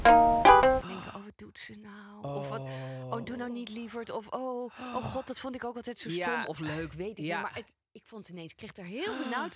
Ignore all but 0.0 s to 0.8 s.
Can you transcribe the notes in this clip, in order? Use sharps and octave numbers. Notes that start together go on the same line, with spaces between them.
A#3 D#4
G4 G#4 B4
C4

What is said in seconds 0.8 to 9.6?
En denken, oh, wat doet ze nou? Of wat, oh, doe nou niet lieverd. Of, oh, oh god, dat vond ik ook altijd zo stom. Ja. Of leuk, weet ik Ja. niet. Maar het, ik vond ineens, ik kreeg er heel benauwd.